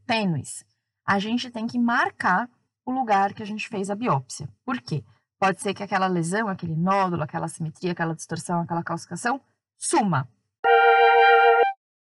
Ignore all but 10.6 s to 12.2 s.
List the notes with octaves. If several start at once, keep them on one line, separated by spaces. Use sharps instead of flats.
A#4 F5 G5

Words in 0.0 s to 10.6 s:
tênues, a gente tem que marcar o lugar que a gente fez a biópsia. Por quê? Pode ser que aquela lesão, aquele nódulo, aquela simetria, aquela distorção, aquela calcificação suma.